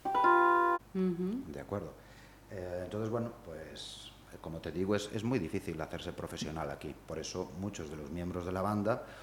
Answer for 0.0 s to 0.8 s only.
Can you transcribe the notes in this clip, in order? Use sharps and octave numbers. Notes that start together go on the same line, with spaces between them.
G4
B4
F4